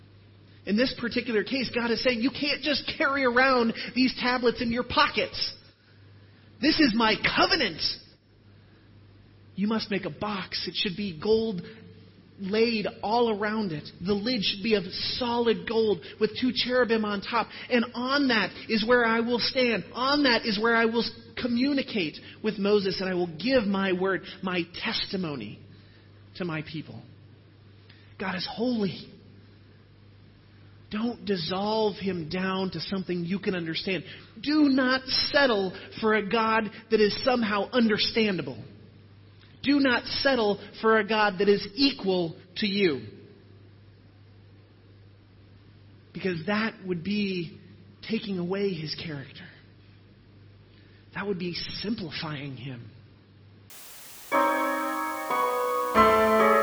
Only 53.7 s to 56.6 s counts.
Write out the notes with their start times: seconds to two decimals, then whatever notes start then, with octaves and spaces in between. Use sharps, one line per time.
54.32 C4 D#4 C#5
55.30 B3 C#6
55.95 A3 C5 D5 E5 C6
56.39 G#4 C#5 D#5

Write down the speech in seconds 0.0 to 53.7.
In this particular case, God is saying, you can't just carry around these tablets in your pockets. This is my covenant. You must make a box. It should be gold laid all around it. The lid should be of solid gold with two cherubim on top. And on that is where I will stand. On that is where I will communicate with Moses and I will give my word, my testimony to my people. God is holy. Don't dissolve him down to something you can understand. Do not settle for a God that is somehow understandable. Do not settle for a God that is equal to you. Because that would be taking away his character. That would be simplifying him.